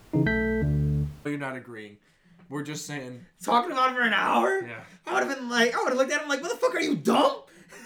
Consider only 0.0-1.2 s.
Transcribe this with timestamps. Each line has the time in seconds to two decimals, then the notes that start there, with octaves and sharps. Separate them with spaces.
0.13 C#3 E3 D#4
0.26 B1 A3 A4 G6 B6
0.62 D2 D3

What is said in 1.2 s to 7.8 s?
you're not agreeing. We're just saying Talking about it for an hour? Yeah. I would have been like, I would have looked at him like, what the fuck are you dumb?